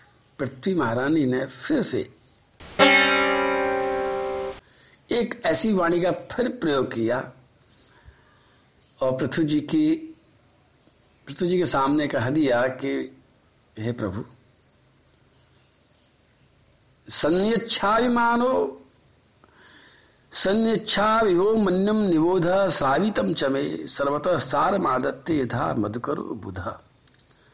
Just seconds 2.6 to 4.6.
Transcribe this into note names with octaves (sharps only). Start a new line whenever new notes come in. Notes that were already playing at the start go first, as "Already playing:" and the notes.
G3 C4 C#4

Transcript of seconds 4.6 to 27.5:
एक ऐसी वाणी का फिर प्रयोग किया और पृथ्वी जी की पृथ्वी जी के सामने कह दिया कि, हे प्रभु संयच्छाभिमानो संयच्छा विभो मन्यम निबोध श्रावितम चमे सर्वतः सार मादत्ते यथा मधुकर बुध।